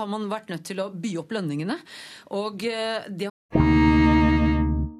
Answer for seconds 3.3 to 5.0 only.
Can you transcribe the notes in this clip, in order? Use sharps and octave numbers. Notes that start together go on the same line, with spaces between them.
D2 C3 D#3 A#3 D#4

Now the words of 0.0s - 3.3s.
har man vært nødt til å by opp lønningene. Og eh, det